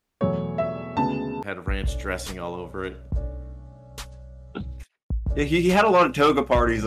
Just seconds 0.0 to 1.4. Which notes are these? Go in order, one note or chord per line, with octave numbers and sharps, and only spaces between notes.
E2 B2 F#3 A3 C#5
E5
D2 C#3 G#3 B3 A5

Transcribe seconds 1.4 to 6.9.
had ranch dressing all over it. Yeah, he, he had a lot of toga parties,